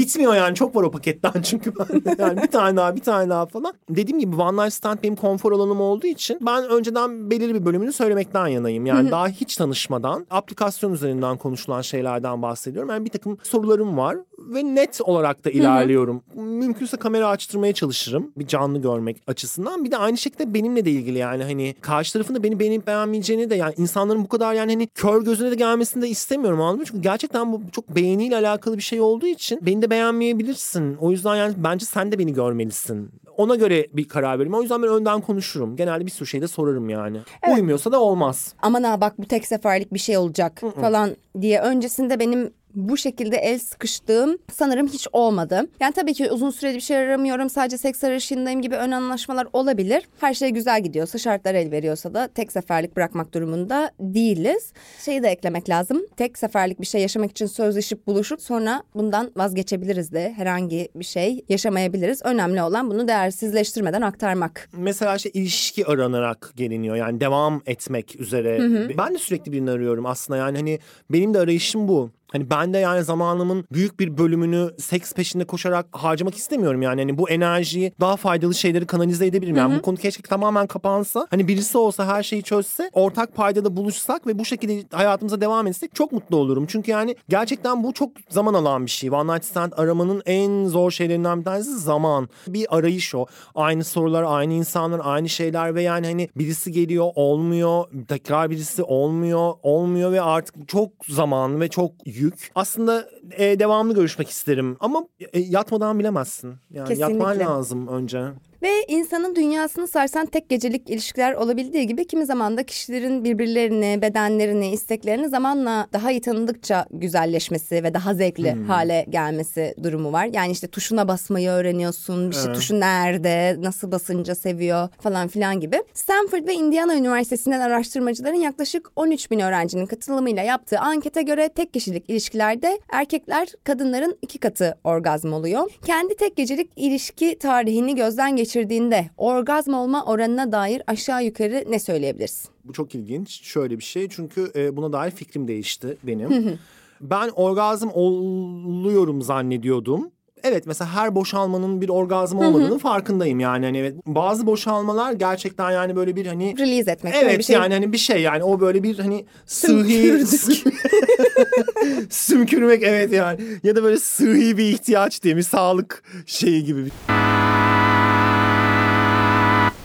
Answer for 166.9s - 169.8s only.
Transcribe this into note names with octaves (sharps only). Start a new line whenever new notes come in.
G#2 B3 D4 E4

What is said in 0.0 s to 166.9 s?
Bitmiyor yani çok var o paketten çünkü ben yani bir tane daha bir tane daha falan. Dediğim gibi One Night Stand benim konfor alanım olduğu için ben önceden belirli bir bölümünü söylemekten yanayım. Yani daha hiç tanışmadan aplikasyon üzerinden konuşulan şeylerden bahsediyorum. Yani bir takım sorularım var ve net olarak da ilerliyorum. Mümkünse kamera açtırmaya çalışırım bir canlı görmek açısından. Bir de aynı şekilde benimle de ilgili yani hani karşı tarafın da beni beğenip beğenmeyeceğini de yani insanların bu kadar yani hani kör gözüne de gelmesini de istemiyorum anladın mı? Çünkü gerçekten bu çok beğeniyle alakalı bir şey olduğu için beni de beğenmeyebilirsin. O yüzden yani bence sen de beni görmelisin. Ona göre bir karar veririm. O yüzden ben önden konuşurum. Genelde bir sürü şey de sorarım yani. Uymuyorsa da olmaz. aman ha bak bu tek seferlik bir şey olacak falan diye öncesinde benim bu şekilde el sıkıştığım sanırım hiç olmadı. Yani tabii ki uzun süreli bir şey aramıyorum. Sadece seks arayışındayım gibi ön anlaşmalar olabilir. Her şey güzel gidiyorsa, şartlar el veriyorsa da tek seferlik bırakmak durumunda değiliz. Şeyi de eklemek lazım. Tek seferlik bir şey yaşamak için sözleşip buluşup sonra bundan vazgeçebiliriz de. Herhangi bir şey yaşamayabiliriz. Önemli olan bunu değersizleştirmeden aktarmak. Mesela işte ilişki aranarak geliniyor. Yani devam etmek üzere. Ben de sürekli birini arıyorum aslında. Yani hani benim de arayışım bu. Hani ben de yani zamanımın büyük bir bölümünü seks peşinde koşarak harcamak istemiyorum yani. Hani bu enerjiyi daha faydalı şeyleri kanalize edebilirim. Yani bu konu keşke tamamen kapansa. Hani birisi olsa her şeyi çözse ortak paydada buluşsak ve bu şekilde hayatımıza devam etsek çok mutlu olurum. Çünkü yani gerçekten bu çok zaman alan bir şey. One Night Stand aramanın en zor şeylerinden bir tanesi zaman. Bir arayış o. Aynı sorular, aynı insanlar, aynı şeyler ve yani hani birisi geliyor olmuyor. Tekrar birisi olmuyor, olmuyor ve artık çok zaman ve çok yük. Aslında e, devamlı görüşmek isterim ama e, yatmadan bilemezsin. Yani yatman Kesinlikle. lazım önce. Ve insanın dünyasını sarsan tek gecelik ilişkiler olabildiği gibi kimi zaman da kişilerin birbirlerini, bedenlerini, isteklerini zamanla daha iyi tanıdıkça güzelleşmesi ve daha zevkli hale gelmesi durumu var. Yani işte tuşuna basmayı öğreniyorsun, işte Evet. tuşu nerede, nasıl basınca seviyor falan filan gibi. Stanford ve Indiana Üniversitesi'nden araştırmacıların yaklaşık 13 bin öğrencinin katılımıyla yaptığı ankete göre tek kişilik ilişkilerde erkekler kadınların iki katı orgazm oluyor. Kendi tek gecelik ilişki tarihini gözden geçirdiği geçirdiğinde orgazm olma oranına dair aşağı yukarı ne söyleyebilirsin? Bu çok ilginç. Şöyle bir şey çünkü e, buna dair fikrim değişti benim. ben orgazm oluyorum zannediyordum. Evet mesela her boşalmanın bir orgazm olmadığının farkındayım yani. Hani evet, bazı boşalmalar gerçekten yani böyle bir hani Release etmek. Evet bir şey. yani hani bir şey yani o böyle bir hani sıhhi sümkürmek evet yani ya da böyle sıhhi bir ihtiyaç diye bir sağlık şeyi gibi bir